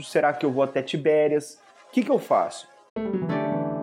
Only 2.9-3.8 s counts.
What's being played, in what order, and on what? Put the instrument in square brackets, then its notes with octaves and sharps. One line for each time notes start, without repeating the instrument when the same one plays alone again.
[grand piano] A3
G3
F#3
E3
[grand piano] D3 [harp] A3 C#4 G4 D5
[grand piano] D3
E3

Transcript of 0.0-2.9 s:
Será que eu vou até Tibérias? O que, que eu faço?